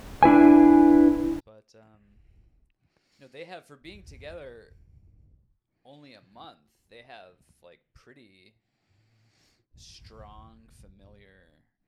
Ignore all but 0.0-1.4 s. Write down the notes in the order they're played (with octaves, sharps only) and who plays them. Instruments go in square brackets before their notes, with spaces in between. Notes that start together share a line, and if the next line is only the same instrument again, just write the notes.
[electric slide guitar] D4 E4 B4 G#5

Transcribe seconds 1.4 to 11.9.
But um, you know, they have for being together only a month. They have like pretty strong, familiar